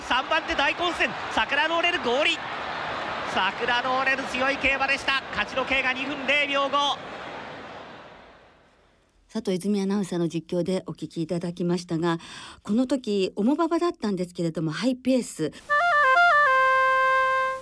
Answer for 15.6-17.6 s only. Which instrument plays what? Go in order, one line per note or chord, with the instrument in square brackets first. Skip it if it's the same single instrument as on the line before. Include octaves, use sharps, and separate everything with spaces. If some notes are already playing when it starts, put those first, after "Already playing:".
[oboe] D5
F5
D5
C5
F5
D5
C5